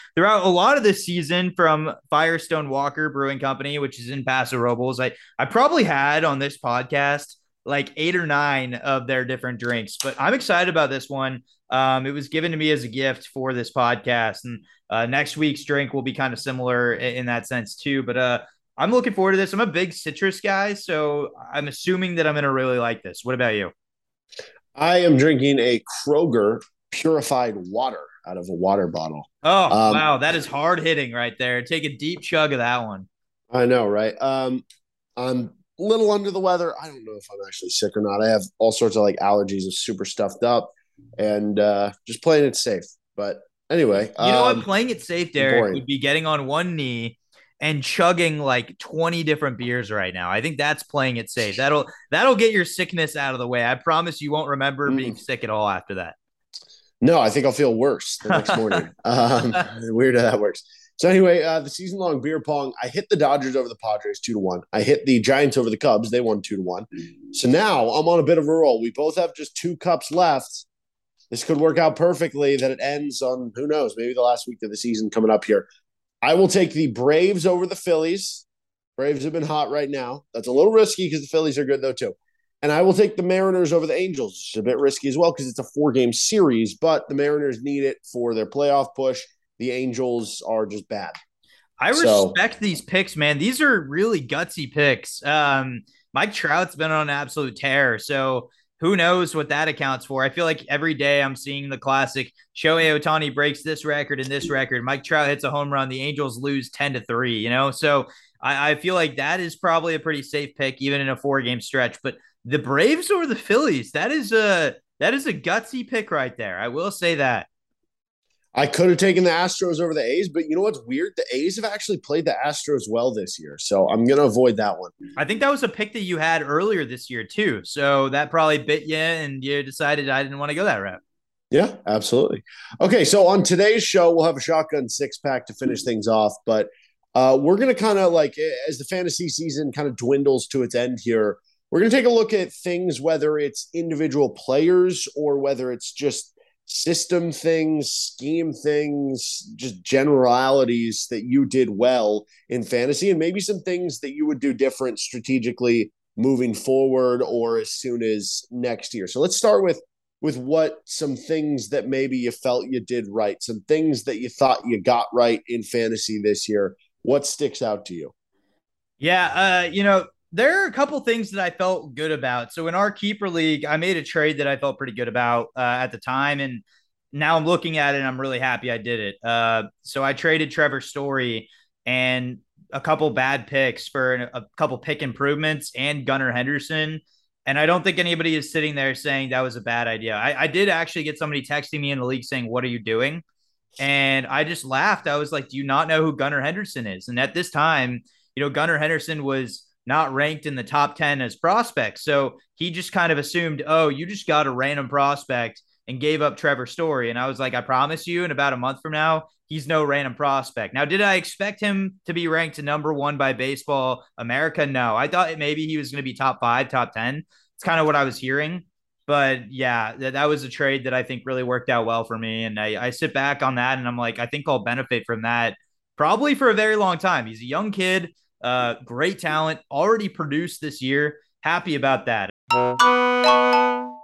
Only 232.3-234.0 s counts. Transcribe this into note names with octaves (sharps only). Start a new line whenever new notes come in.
B2 A#5 E6
B3 B5 D6 F#6
D#5 A5 C#6
A5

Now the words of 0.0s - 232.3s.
throughout a lot of this season from Firestone Walker Brewing Company, which is in Paso Robles. I I probably had on this podcast like eight or nine of their different drinks. But I'm excited about this one. Um, it was given to me as a gift for this podcast, and uh, next week's drink will be kind of similar in, in that sense too. But uh, I'm looking forward to this. I'm a big citrus guy, so I'm assuming that I'm going to really like this. What about you? I am drinking a Kroger purified water out of a water bottle. Oh um, wow, that is hard hitting right there. Take a deep chug of that one. I know, right? Um, I'm little under the weather. I don't know if I'm actually sick or not. I have all sorts of like allergies and super stuffed up and uh, just playing it safe. But anyway, you know um, what? Playing it safe, Derek, boring. would be getting on one knee and chugging like 20 different beers right now. I think that's playing it safe. That'll that'll get your sickness out of the way. I promise you won't remember mm. being sick at all after that. No, I think I'll feel worse the next morning. um, weird how that works. So anyway, uh, the season long beer pong, I hit the Dodgers over the Padres two to one. I hit the Giants over the Cubs; they won two to one. So now I'm on a bit of a roll. We both have just two cups left. This could work out perfectly. That it ends on who knows, maybe the last week of the season coming up here. I will take the Braves over the Phillies. Braves have been hot right now. That's a little risky because the Phillies are good though too. And I will take the Mariners over the Angels. It's a bit risky as well because it's a four game series, but the Mariners need it for their playoff push the Angels are just bad. I respect so, these picks, man. These are really gutsy picks. Um, Mike Trout's been on an absolute tear. So who knows what that accounts for? I feel like every day I'm seeing the classic Shohei Ohtani breaks this record and this record. Mike Trout hits a home run. The Angels lose 10 to 3, you know? So I, I feel like that is probably a pretty safe pick, even in a four game stretch. But the Braves or the Phillies, that is a that is a gutsy pick right there. I will say that. I could have taken the Astros over the A's, but you know what's weird? The A's have actually played the Astros well this year, so I'm going to avoid that one. I think that was a pick that you had earlier this year too, so that probably bit you, and you decided I didn't want to go that route. Yeah, absolutely. Okay, so on today's show, we'll have a shotgun six pack to finish things off, but uh, we're going to kind of like as the fantasy season kind of dwindles to its end here. We're going to take a look at things, whether it's individual players or whether it's just system things, scheme things, just generalities that you did well in fantasy, and maybe some things that you would do different strategically moving forward or as soon as next year. So let's start with with what some things that maybe you felt you did right, some things that you thought you got right in fantasy this year. What sticks out to you? Yeah, uh, you know, there are a couple things that I felt good about. So in our keeper league, I made a trade that I felt pretty good about uh, at the time, and now I'm looking at it and I'm really happy I did it. Uh, so I traded Trevor Story and a couple bad picks for a couple pick improvements and Gunnar Henderson. And I don't think anybody is sitting there saying that was a bad idea. I, I did actually get somebody texting me in the league saying, What are you doing? And I just laughed. I was like, Do you not know who Gunnar Henderson is? And at this time, you know, Gunnar Henderson was not ranked in the top 10 as prospects. So he just kind of assumed, oh, you just got a random prospect and gave up Trevor Story. And I was like, I promise you, in about a month from now, he's no random prospect. Now, did I expect him to be ranked number one by Baseball America? No. I thought maybe he was going to be top five, top 10. It's kind of what I was hearing. But yeah, that, that was a trade that I think really worked out well for me. And I, I sit back on that and I'm like, I think I'll benefit from that probably for a very long time. He's a young kid uh, great talent, already produced this year. Happy about that.